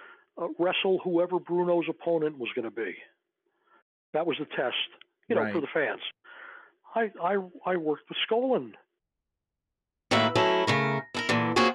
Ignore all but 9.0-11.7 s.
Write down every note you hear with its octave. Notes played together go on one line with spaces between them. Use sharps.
A2 D#3 A#3 F#4 B4 E5
F#3 A3 C#4 E4
C#3 A3 A#4
E4 A4 A#4
A#2 D3 E3
A#3 C4 C#4 F4 F#4 G#4